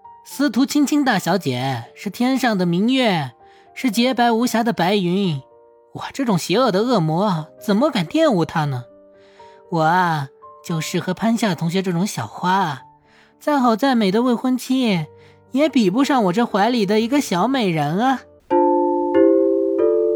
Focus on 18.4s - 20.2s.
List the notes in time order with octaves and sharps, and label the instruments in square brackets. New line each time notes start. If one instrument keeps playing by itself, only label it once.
[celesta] D4 F4 C5 A5
E4 G4 C5
F4 A4 D5